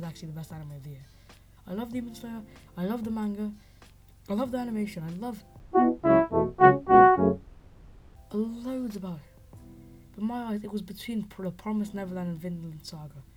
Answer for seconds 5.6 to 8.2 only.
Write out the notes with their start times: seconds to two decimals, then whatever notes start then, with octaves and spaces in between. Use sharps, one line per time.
5.75 B2 B3 E4 F#4
6.03 C#2 C#3 F#3 C#4 E4
6.31 E2 B2 A3
6.60 C#2 C#3 F#3 C#4 F#4
6.88 C#2 B2 F#3 F#4
7.17 F#2 C#3 A3 C#4